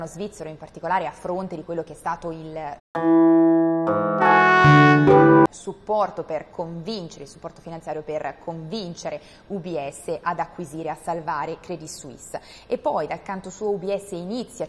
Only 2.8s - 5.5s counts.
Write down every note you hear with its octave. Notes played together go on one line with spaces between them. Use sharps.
E3
G#2
F#4 A4 G#5
D3
A2 G4 B4 B5 D6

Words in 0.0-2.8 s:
svizzero, in particolare a fronte di quello che è stato il